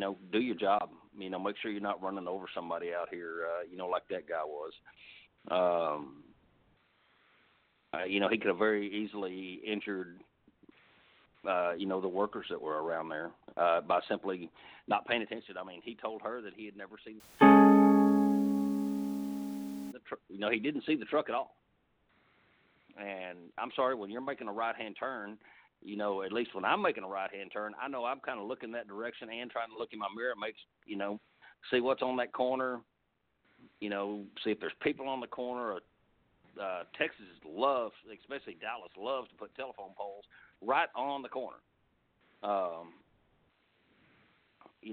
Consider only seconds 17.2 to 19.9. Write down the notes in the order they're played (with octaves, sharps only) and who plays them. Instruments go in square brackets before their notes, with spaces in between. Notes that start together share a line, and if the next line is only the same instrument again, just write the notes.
[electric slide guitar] G#3 C#4 G#4 A4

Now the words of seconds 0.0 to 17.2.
know, do your job. You know, make sure you're not running over somebody out here. Uh, you know, like that guy was. Um, uh, you know, he could have very easily injured uh, you know, the workers that were around there uh, by simply not paying attention. I mean, he told her that he had never seen